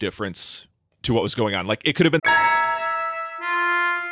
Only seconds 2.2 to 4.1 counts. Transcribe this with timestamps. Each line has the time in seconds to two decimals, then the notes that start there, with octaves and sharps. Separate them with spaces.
2.25 E5 A#5 G#6 C#7
3.41 F4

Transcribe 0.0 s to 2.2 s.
difference to what was going on. Like it could have been